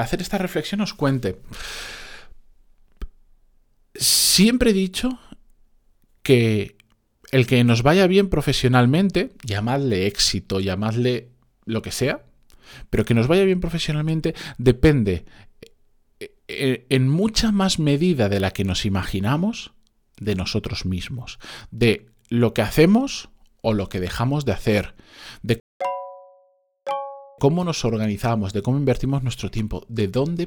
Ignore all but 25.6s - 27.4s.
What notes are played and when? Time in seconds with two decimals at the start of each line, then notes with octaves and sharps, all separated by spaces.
25.81 C#5 F#5 B5
26.87 C#5 G#5 C#6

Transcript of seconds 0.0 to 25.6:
hacer esta reflexión os cuente. Siempre he dicho que el que nos vaya bien profesionalmente, llamadle éxito, llamadle lo que sea, pero que nos vaya bien profesionalmente depende en mucha más medida de la que nos imaginamos de nosotros mismos, de lo que hacemos o lo que dejamos de hacer, de